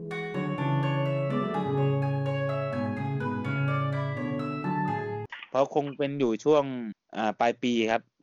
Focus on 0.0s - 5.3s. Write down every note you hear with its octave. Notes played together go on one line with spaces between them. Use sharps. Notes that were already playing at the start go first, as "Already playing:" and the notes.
Already playing: E3 G#3
F#4
D3 F#3 C#5
C#3 E3 D4
C#5
E5
G#3 B3 D5
F#3 A3
D3 F#3 G#4
A2 C#3
C#5
G#5
C#5
E5
G#2 B2 G#5
A2 C#3 G#4
G#2 B2 B4
A2 C#3 C#4
D5
E4
B2 D3 C#5
E5
D3 F#3 A5
A2 G#4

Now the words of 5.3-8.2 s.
เพราะคงเป็นอยู่ช่วงอ่าปลายปีครับ